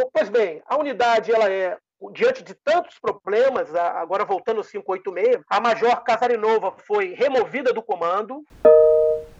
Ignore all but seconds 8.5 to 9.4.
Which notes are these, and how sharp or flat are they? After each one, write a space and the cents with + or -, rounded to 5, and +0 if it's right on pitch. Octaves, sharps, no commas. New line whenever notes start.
A#4 +0 D#5 +0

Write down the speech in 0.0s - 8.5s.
Bom, pois bem, a unidade ela é diante de tantos problemas, agora voltando ao 586, a Major Kazarinova foi removida do comando,